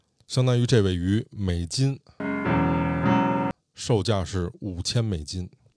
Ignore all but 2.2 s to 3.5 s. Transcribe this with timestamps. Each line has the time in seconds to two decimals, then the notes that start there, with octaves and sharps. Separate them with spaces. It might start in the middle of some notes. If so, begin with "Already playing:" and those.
Already playing: F#1 F#2 C#3 G#3
2.45 E1 E2 C#3 F#3
3.03 E1 E2 C#3 F#3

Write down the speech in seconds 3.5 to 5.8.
售价是五千美金，